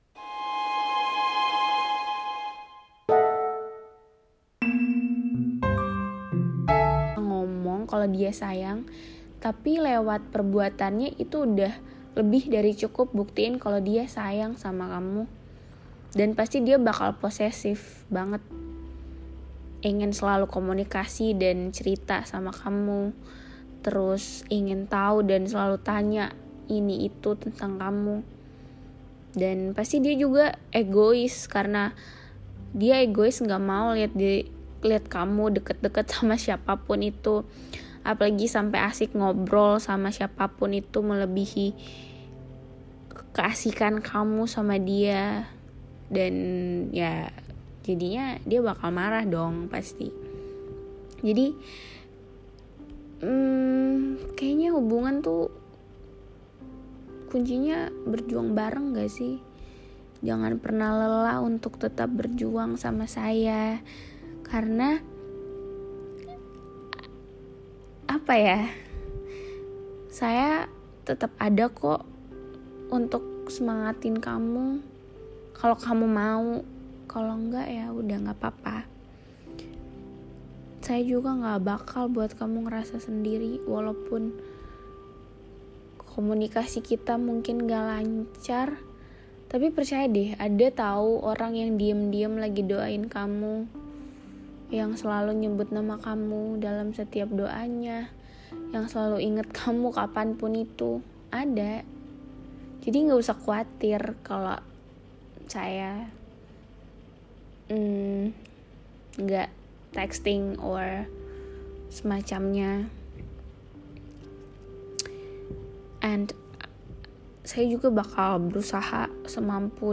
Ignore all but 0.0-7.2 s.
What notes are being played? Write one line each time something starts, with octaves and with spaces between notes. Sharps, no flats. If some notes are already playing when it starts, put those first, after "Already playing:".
G#5 C6
A4 D#5 E5 F#5
A#3 B3 E7
B2
D2 G2 G3 C5
D6
C3 E3 F3
B1 D3 A4 E5 G#5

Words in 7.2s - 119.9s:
ngomong kalau dia sayang. Tapi lewat perbuatannya itu udah lebih dari cukup buktiin kalau dia sayang sama kamu. Dan pasti dia bakal posesif banget. Ingin selalu komunikasi dan cerita sama kamu. Terus ingin tahu dan selalu tanya ini itu tentang kamu. Dan pasti dia juga egois karena dia egois nggak mau lihat di lihat kamu deket-deket sama siapa pun itu. Apalagi sampai asik ngobrol sama siapa pun itu melebihi keasikan kamu sama dia. Dan ya jadinya dia bakal marah dong pasti. Jadi hmm, kayaknya hubungan tuh kuncinya berjuang bareng gak sih? Jangan pernah lelah untuk tetap berjuang sama saya karena apa ya? Saya tetap ada kok untuk semangatin kamu. Kalau kamu mau kalau enggak ya udah nggak apa-apa. Saya juga nggak bakal buat kamu ngerasa sendiri walaupun komunikasi kita mungkin gak lancar. Tapi percaya deh ada tahu orang yang diem-diem lagi doain kamu yang selalu nyebut nama kamu dalam setiap doanya yang selalu inget kamu kapan pun itu ada. Jadi nggak usah khawatir kalau saya Hmm, nggak mm, texting or semacamnya. And saya juga bakal berusaha semampu